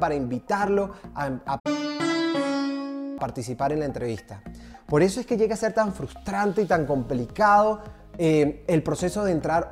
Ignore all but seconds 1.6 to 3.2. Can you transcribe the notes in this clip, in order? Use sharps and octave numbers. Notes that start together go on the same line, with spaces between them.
D4
E4
C#4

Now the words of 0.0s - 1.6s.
para invitarlo a